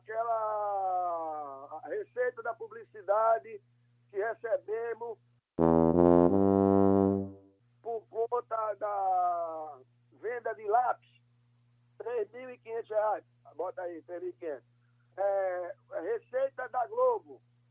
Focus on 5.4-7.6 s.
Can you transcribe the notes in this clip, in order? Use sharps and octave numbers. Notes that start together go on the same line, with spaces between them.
E2
F2
G2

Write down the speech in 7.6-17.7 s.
por conta da venda de lápis, R$ 3.500. Bota aí, R$ 3.500. É, receita da Globo.